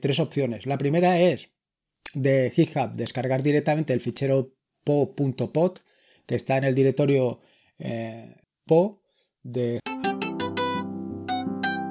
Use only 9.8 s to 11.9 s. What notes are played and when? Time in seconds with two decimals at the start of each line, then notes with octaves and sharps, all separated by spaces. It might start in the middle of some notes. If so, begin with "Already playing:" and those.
9.86 C4 A4
10.04 G3 G4
10.21 E3 A4
10.40 G2 B4
10.57 C4 B4
10.75 G3
10.93 E3
11.10 G2
11.28 C4 F#5
11.46 G3
11.63 E3 G5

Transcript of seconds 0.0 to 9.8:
tres opciones. La primera es de GitHub descargar directamente el fichero po.pod que está en el directorio eh, po de